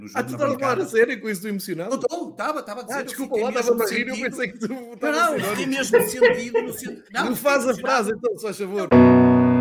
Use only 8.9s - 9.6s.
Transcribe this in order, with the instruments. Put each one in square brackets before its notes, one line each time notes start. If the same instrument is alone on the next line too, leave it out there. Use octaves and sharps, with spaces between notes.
[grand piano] F#2 B2 B3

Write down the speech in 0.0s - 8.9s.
no jogo. Ah, tu estás a falar a sério com isso emocionado? Não estou, estava, estava a dizer. Ah, desculpa lá, estava a rir, eu pensei que tu Não, não, fiquei mesmo sentido. No sentido não, não faz a frase então, se faz favor.